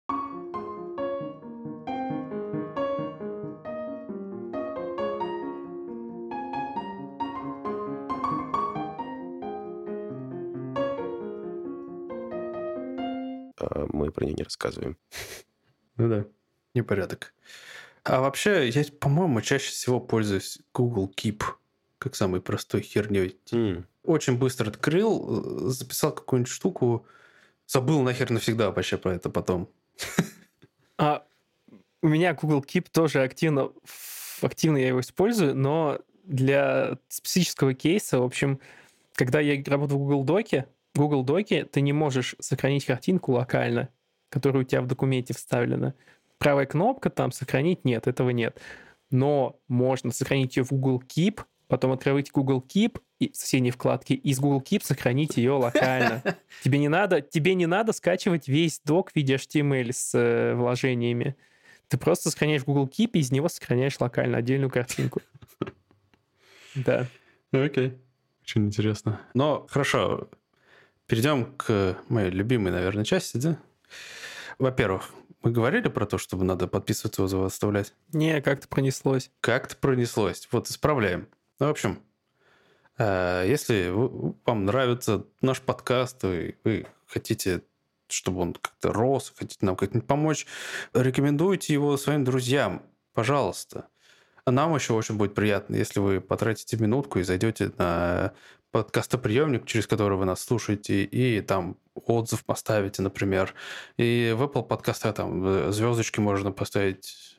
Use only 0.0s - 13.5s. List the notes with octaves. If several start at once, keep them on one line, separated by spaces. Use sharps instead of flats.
C#4 C#6
F3
G#3 C6
F3
C#4 C#5
D#3
A#3
D#3
C4 G5
D#3
G#3
D#3
C#4 C#5
D#3
G#3
D#3
A#3 D#5
C#4
G3
A#2
C#4 D#5
F3 C5
G#3 C#5
F3 A#5
C#4
F3
A#3
F3
C4 G#5
C#3 G#5
G3 A#5
C#3
C#4 A#5
C6
C#3
G#3 C6
C#3
C4 C6
C#6
D#3
C6
G#3 C#6
D#3 G5
C4 A#5
F3
G#3 G5
F3
G#3 D#5
C3
F3
C3
C#4 C#5
F3 A#4
G#3
F3
C#4
F3
A#3 C5
F3 D#5
F3 D#5
C4
C4 F5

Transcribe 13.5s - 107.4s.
а мы про нее не рассказываем. Ну да, непорядок. А вообще, я, по-моему, чаще всего пользуюсь Google Keep как самой простой херней. Mm. Очень быстро открыл, записал какую-нибудь штуку, забыл нахер навсегда вообще про это потом. А у меня Google Keep тоже активно, активно я его использую, но для специфического кейса, в общем, когда я работаю в Google Доке, в Google Доке ты не можешь сохранить картинку локально, которая у тебя в документе вставлена. Правая кнопка там «Сохранить» нет, этого нет. Но можно сохранить ее в Google Keep, потом открыть Google Keep и в соседней вкладке, и из Google Keep сохранить ее локально. Тебе не надо, тебе не надо скачивать весь док в виде HTML с э, вложениями. Ты просто сохраняешь Google Keep, и из него сохраняешь локально отдельную картинку. Да. Окей. Очень интересно. Но хорошо, перейдем к моей любимой, наверное, части, да? Во-первых, мы говорили про то, чтобы надо подписываться, отзывы оставлять? Не, как-то пронеслось. Как-то пронеслось. Вот, исправляем. Ну, в общем, э, если вам нравится наш подкаст, и вы хотите, чтобы он как-то рос, хотите нам как-нибудь помочь, рекомендуйте его своим друзьям, пожалуйста. Нам еще очень будет приятно, если вы потратите минутку и зайдете на подкастоприемник, через который вы нас слушаете, и там отзыв поставите, например. И в Apple подкастах там э, звездочки можно поставить,